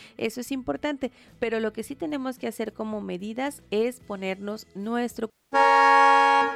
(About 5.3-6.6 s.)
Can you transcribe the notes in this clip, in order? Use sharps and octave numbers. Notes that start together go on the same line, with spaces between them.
C#4 A#4 C#5